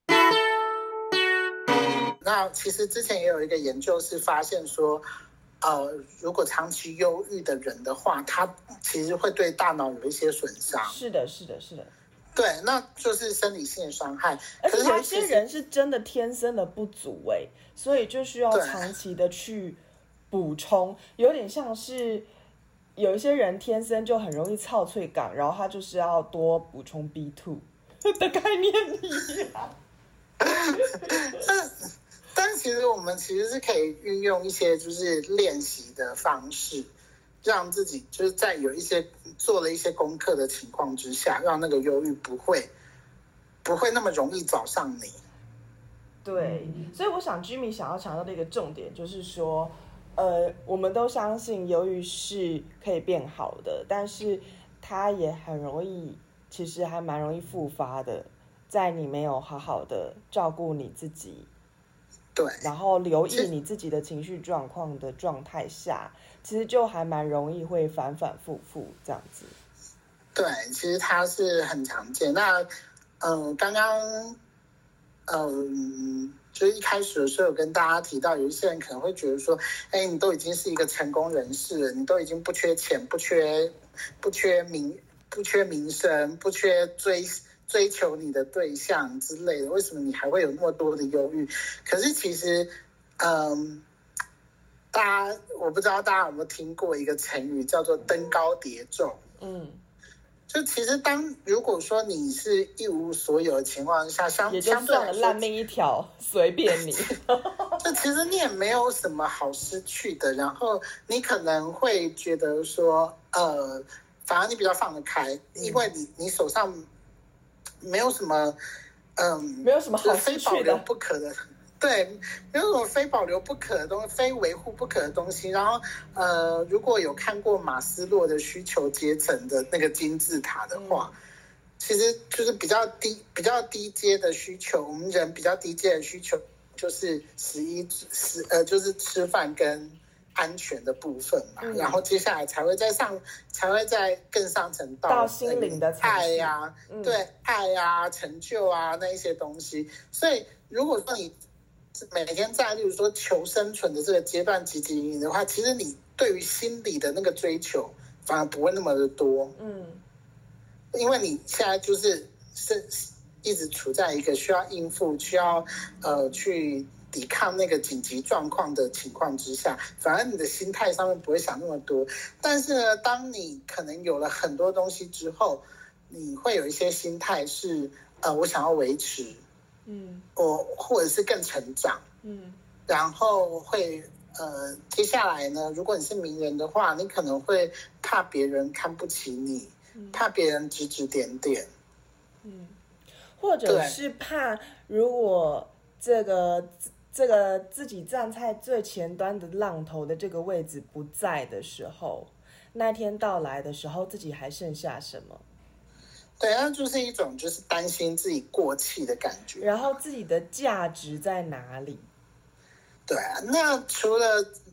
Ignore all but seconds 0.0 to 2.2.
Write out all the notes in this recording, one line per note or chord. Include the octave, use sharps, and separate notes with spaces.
E4 F#4 A4
A4
F#4
C3 A#3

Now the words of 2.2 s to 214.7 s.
那其实之前也有一个研究是发现说，呃，如果长期忧郁的人的话，他其实会对大脑有一些损伤。是的，是的，是的。对，那就是生理性的伤害。而且有些人是真的天生的不足哎，所以就需要长期的去补充，有点像是。有一些人天生就很容易臭脆感，然后他就是要多补充 B two 的概念一样。但但其实我们其实是可以运用一些就是练习的方式，让自己就是在有一些做了一些功课的情况之下，让那个忧郁不会不会那么容易找上你。对，所以我想 Jimmy 想要强调的一个重点就是说。呃，我们都相信忧郁是可以变好的，但是它也很容易，其实还蛮容易复发的，在你没有好好的照顾你自己，对，然后留意你自己的情绪状况的状态下，其实就还蛮容易会反反复复这样子。对，其实它是很常见。那嗯、呃，刚刚嗯。呃就一开始的时候有跟大家提到，有一些人可能会觉得说，哎，你都已经是一个成功人士了，你都已经不缺钱，不缺不缺名，不缺名声，不缺追追求你的对象之类的，为什么你还会有那么多的忧郁？可是其实，嗯，大家我不知道大家有没有听过一个成语叫做登高叠重，嗯。就其实，当如果说你是一无所有的情况下，相也就算了，烂命一条，随便你。就其实你也没有什么好失去的，然后你可能会觉得说，呃，反而你比较放得开，因为你你手上没有什么，嗯、呃，没有什么好失去的，非保留不可的。对，没有什么非保留不可的东西，非维护不可的东西。然后，呃，如果有看过马斯洛的需求阶层的那个金字塔的话，嗯、其实就是比较低、比较低阶的需求。我们人比较低阶的需求就是食衣食，呃，就是吃饭跟安全的部分嘛。嗯、然后接下来才会再上，才会再更上层到，到心灵的爱呀、啊，嗯、对，爱啊，成就啊，那一些东西。所以，如果说你每天在，例如说求生存的这个阶段汲汲营营的话，其实你对于心理的那个追求反而不会那么的多。嗯，因为你现在就是是一直处在一个需要应付、需要呃去抵抗那个紧急状况的情况之下，反而你的心态上面不会想那么多。但是呢，当你可能有了很多东西之后，你会有一些心态是呃，我想要维持，嗯，我或者是更成长，嗯，然后会。呃，接下来呢，如果你是名人的话，你可能会怕别人看不起你，嗯、怕别人指指点点，嗯，或者是怕如果这个这个自己站在最前端的浪头的这个位置不在的时候，那天到来的时候，自己还剩下什么？对，那就是一种就是担心自己过气的感觉，然后自己的价值在哪里？对啊，那除了